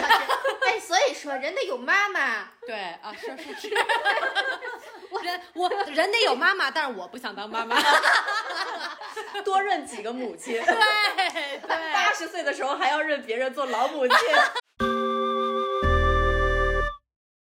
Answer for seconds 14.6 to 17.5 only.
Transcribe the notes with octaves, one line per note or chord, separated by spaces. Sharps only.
A#3 G4 C5 D6
D#1 E4 D5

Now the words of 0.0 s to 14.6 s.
好吃。哎，所以说人得有妈妈。对啊，是是是，人我 人得有妈妈，但是我不想当妈妈。多认几个母亲。对对八十岁的时候还要认别人做老母亲，